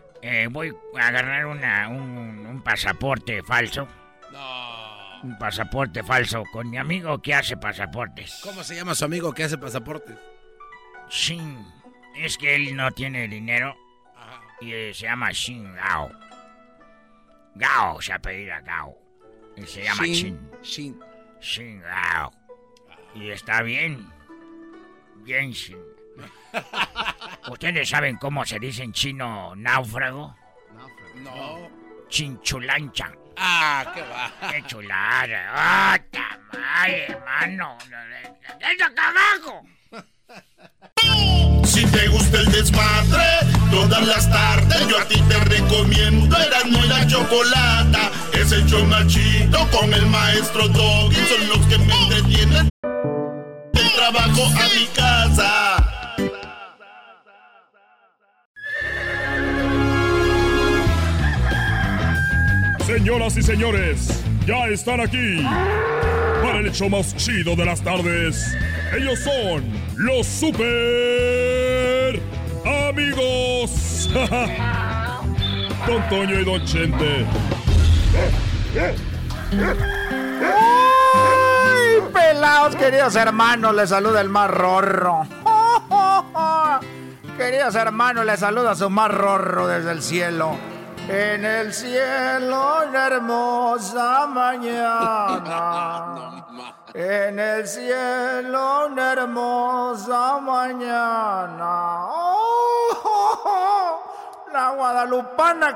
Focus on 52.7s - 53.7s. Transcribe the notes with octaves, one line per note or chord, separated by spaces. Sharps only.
B3 D5
D3